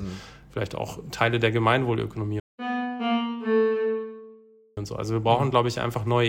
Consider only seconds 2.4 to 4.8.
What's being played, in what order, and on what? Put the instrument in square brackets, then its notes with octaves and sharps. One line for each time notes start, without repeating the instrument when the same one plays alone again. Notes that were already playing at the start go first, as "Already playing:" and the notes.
[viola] B3
A#3
A3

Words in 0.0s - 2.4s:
Mhm. Vielleicht auch Teile der Gemeinwohlökonomie